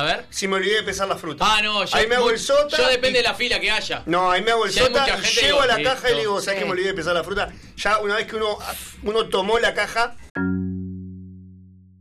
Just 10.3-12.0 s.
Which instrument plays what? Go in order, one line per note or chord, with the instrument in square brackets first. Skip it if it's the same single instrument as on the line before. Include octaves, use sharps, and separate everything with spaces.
[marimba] F#2 F#3 C#4 F6 G#6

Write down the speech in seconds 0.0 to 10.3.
ver. si me olvidé de pesar la fruta. Ah, no, yo, ahí me hago el sota. yo depende y- de la fila que haya. No, ahí me hago el Si sota llego a la caja y le digo. ¿sabes que me olvidé de pesar la fruta? Ya una vez que uno, uno tomó la caja,